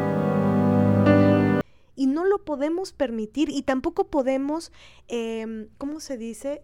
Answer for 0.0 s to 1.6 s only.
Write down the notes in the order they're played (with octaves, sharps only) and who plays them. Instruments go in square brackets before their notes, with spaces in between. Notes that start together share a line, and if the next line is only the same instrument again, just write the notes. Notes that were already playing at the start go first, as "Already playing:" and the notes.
Already playing: [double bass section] G#2 D#3 G3 B3 [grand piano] C#4
[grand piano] D4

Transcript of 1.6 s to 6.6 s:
Y no lo podemos permitir y tampoco podemos, eh, ¿cómo se dice?